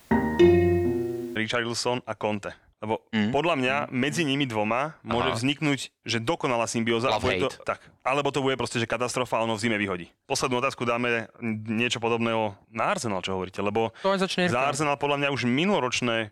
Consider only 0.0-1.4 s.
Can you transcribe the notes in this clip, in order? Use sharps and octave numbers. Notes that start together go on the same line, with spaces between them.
D#2 A#5 A#6
F#2 F3 F4
B2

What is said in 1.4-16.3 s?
Richarlison a Conte. Lebo mm. podľa mňa medzi nimi dvoma môže Aha. vzniknúť, že dokonalá symbióza. a Love bude to, tak, alebo to bude proste, že katastrofa a ono v zime vyhodí. Poslednú otázku dáme niečo podobného na Arsenal, čo hovoríte, lebo To aj začne za. Arsenal podľa mňa už minuloročné,